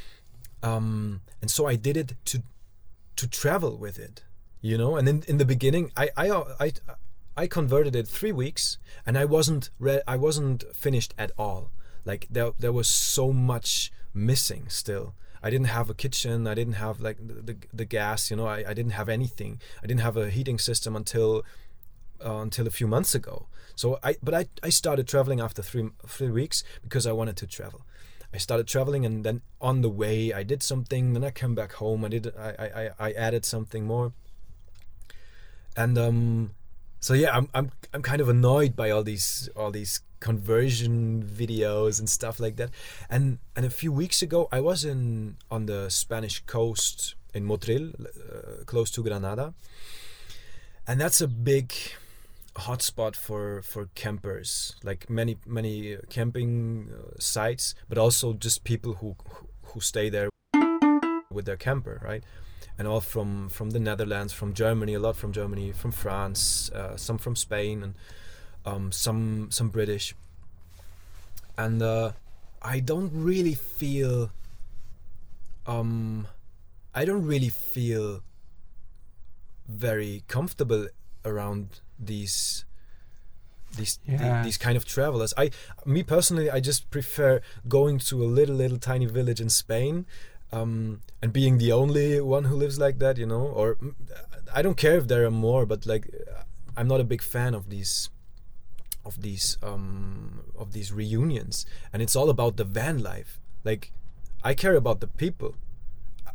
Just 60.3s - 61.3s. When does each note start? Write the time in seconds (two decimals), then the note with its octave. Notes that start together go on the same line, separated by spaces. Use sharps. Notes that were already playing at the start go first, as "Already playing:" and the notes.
60.54 D4
60.61 E4
60.82 D4
61.02 E4